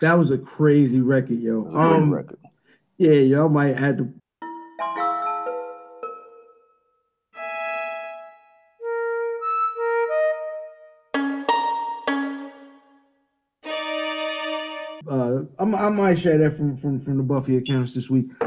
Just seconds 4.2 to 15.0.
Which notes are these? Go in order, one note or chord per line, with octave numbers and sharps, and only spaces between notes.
E4
E5 G#5 C6 D6
E4 G#4 F5 C#6 E6
A5 E6
B4
A#4
E5 G#5
A#4
E6
A#4
D#5
C#4
A#5
C#4
D#4 D5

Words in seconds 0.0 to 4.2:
That was a crazy record, yo. It great Um, record. Yeah, y'all might have to.